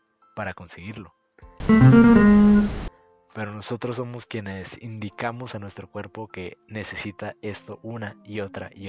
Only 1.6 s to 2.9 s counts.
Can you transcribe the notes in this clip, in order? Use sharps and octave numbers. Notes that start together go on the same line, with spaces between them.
A3
C3
A#3
A#3
G#3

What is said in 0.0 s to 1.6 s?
para conseguirlo.